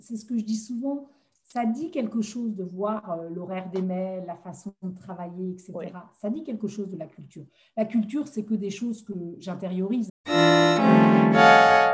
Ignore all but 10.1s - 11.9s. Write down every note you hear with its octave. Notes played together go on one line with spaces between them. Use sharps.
E3 D4 F4 E6 A#6
D#3 F3 G3 A3 C4 C#4
A4 C#5 D#5 F5 F#5 G#5